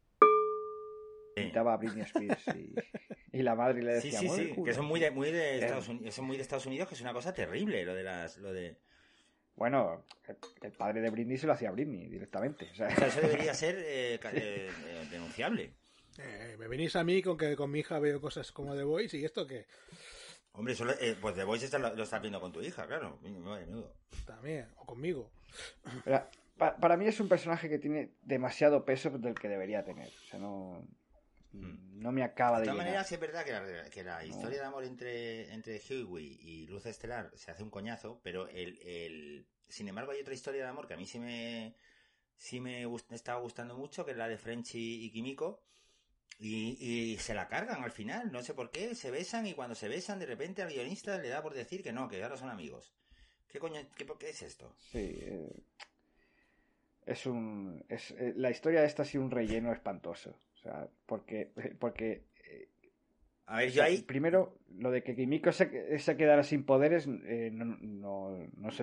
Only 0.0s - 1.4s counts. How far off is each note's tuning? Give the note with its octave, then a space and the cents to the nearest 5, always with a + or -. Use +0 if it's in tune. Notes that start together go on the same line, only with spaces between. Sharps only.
A4 -45 D6 +30